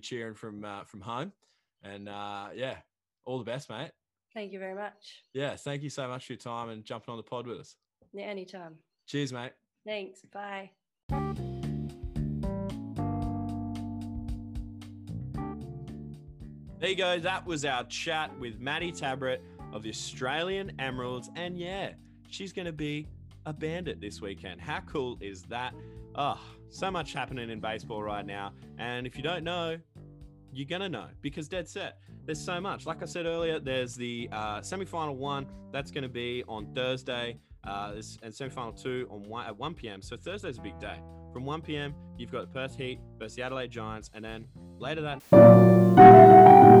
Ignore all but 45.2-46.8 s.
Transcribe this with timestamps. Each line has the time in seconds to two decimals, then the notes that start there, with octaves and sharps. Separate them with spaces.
45.32 A#2 F#3 D5
45.97 A#2 G3 F#5
46.13 E5
46.25 E5
46.30 F#5
46.46 G5
46.62 A#2 G3 F#5